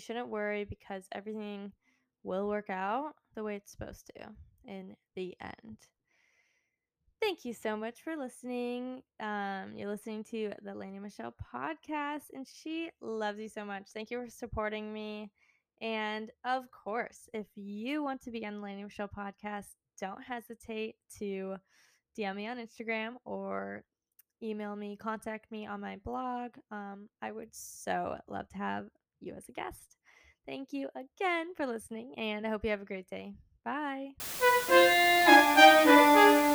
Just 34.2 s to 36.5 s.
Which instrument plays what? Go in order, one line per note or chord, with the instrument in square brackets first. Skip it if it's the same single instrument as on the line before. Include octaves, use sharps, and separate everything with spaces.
[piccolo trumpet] B4
[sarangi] F4 [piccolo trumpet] C5
[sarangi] D4 [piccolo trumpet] G#5
[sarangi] D#4 [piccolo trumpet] G5
[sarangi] D4 [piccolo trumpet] B4
[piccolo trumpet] G#4